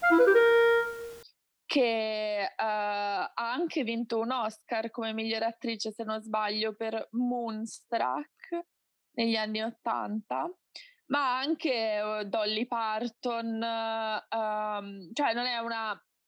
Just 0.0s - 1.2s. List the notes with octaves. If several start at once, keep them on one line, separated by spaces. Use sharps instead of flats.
F5
E4
B4
G4
A#4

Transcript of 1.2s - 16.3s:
che uh, ha anche vinto un Oscar come migliore attrice se non sbaglio per Moonstruck negli anni Ottanta ma anche uh, Dolly Parton, um, cioè non è, una,